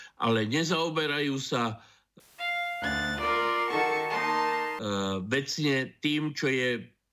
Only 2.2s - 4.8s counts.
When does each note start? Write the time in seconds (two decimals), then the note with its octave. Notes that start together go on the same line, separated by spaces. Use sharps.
2.37 F5
2.79 D2 F#6 A6
3.18 F4 A#4 D5 C6
3.69 D#3 F#4 A4 A5 C#6
4.10 A#3 D#4 A5 C6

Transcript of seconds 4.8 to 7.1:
vecne tým, čo je